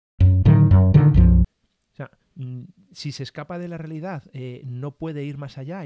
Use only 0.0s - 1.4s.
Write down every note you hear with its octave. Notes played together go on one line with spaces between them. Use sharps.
F#2
A2 D3 D#3 F#3
F#2
A#2 D3 D#3
B1 F#2 F3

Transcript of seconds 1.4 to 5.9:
o sea, mm, si se escapa de la realidad, eh, no puede ir más allá